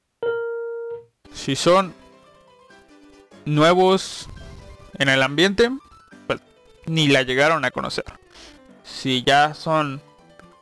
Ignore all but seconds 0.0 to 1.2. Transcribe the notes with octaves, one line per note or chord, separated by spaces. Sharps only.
A#4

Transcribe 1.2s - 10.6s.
Si son nuevos en el ambiente, pues ni la llegaron a conocer. Si ya son